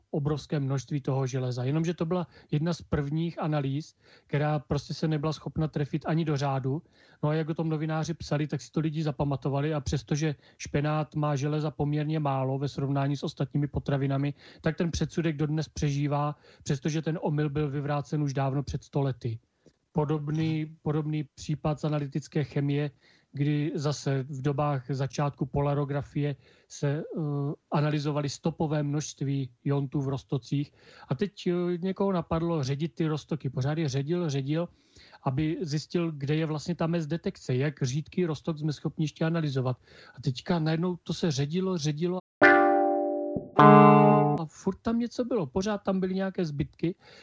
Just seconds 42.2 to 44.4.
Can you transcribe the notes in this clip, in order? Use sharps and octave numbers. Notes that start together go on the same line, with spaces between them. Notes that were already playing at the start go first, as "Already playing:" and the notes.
D4 F4 G4
D3 G#3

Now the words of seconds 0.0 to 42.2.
obrovské množství toho železa. Jenomže to byla jedna z prvních analýz, která prostě se nebyla schopna trefit ani do řádu. No a jak o tom novináři psali, tak si to lidi zapamatovali a přestože špenát má železa poměrně málo ve srovnání s ostatními potravinami, tak ten předsudek dodnes přežívá, přestože ten omyl byl vyvrácen už dávno před stolety. Podobný, podobný případ z analytické chemie kdy zase v dobách začátku polarografie se uh, analyzovaly stopové množství jontů v roztocích. A teď uh, někoho napadlo ředit ty roztoky. Pořád je ředil, ředil aby zjistil, kde je vlastně ta mez detekce, jak řídký rostok jsme schopni ještě analyzovat. A teďka najednou to se ředilo, ředilo